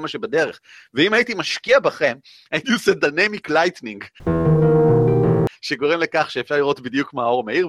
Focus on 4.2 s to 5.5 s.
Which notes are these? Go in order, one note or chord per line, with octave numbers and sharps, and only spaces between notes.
E2
D#3
A#3
B2
G4
A1